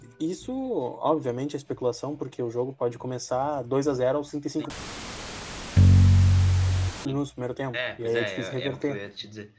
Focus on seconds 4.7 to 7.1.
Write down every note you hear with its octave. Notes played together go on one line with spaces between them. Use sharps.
F#1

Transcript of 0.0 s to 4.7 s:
Isso, obviamente, é especulação, porque o jogo pode começar 2 a 0 aos 35 Sim.